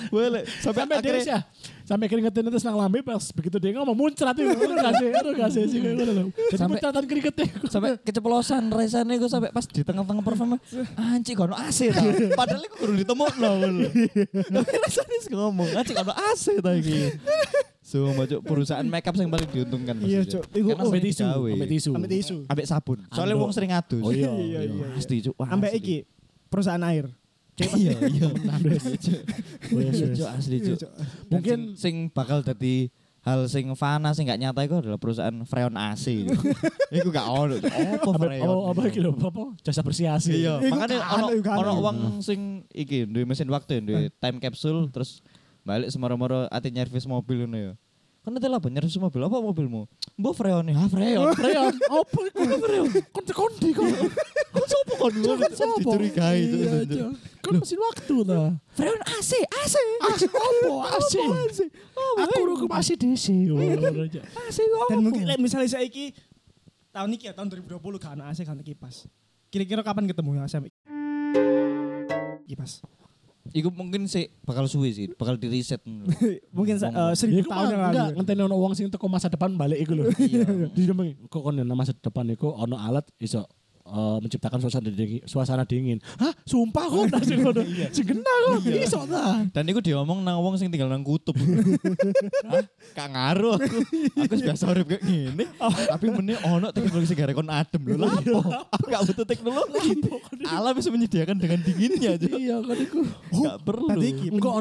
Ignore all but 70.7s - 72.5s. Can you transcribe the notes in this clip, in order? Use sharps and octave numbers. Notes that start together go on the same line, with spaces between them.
D4
D3 G#4 C5
D#3 C#5 E5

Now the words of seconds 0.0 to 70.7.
Boleh. Sampai Sampai dia akhirnya ya. Sampai keringetnya terus nang lambe pas begitu dia ngomong muncrat itu. Lu gak sih, lu gak sih sih ngono lho. Jadi Sampai- munceratan keringetnya. sampai keceplosan Raisane gue sampai pas di tengah-tengah performa anjing kono AC ta padahal iku kudu ditemokno ngono tapi sih ngomong anjing kono AC ta iki Sumpah cuk perusahaan makeup yang paling diuntungkan pasti, Iya, Cuk. Iku- oh, sering tisu, ambek tisu. ambek tisu Ambek sabun. Soalnya wong sering ngadus. Oh iya. Iya, iya. Pasti cuk. Wah, ambek iki perusahaan air Iya, iya. Iya, asli cuk. Dan Mungkin sing, bakal jadi hal sing fana sing gak nyata itu adalah perusahaan Freon AC. Iku gak ono. Apa Freon? oh, apa iki lho, apa jasa bersih AC. Iya, kan, ono ono uang sing iki duwe mesin waktu duwe time capsule terus balik semoro-moro ati nyervis mobil ngono ya. Kan nanti lah nyervis mobil apa mobilmu? Mbok Freon ya, Freon. Freon, apa iku Freon? Kon kondi kok. Kok sopo kon ngono? Sopo? Dicurigai itu. Iya. Kan mesin waktu lah. Freon AC, AC. AC opo AC? Aku ruku masih DC. AC kok. Dan mungkin misalnya saya iki tahun ini ya tahun 2020 kan AC kan kipas. Kira-kira kapan ketemu ya sampai